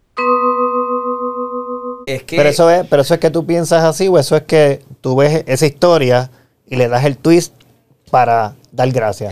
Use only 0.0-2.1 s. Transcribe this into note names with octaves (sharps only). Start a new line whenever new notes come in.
B3 B4 C6 C#6 D#6